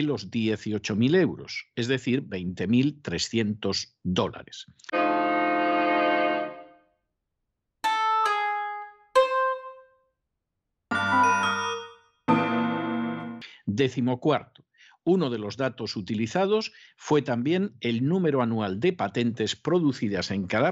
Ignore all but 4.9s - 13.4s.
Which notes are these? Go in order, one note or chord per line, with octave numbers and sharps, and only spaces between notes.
D2 F3 D#4
A4
G#4
C5
G2 D6 F#6
C4 B5
A#4 D#7
D#6 F6
A#2 E3 C4 A5 D#6 D7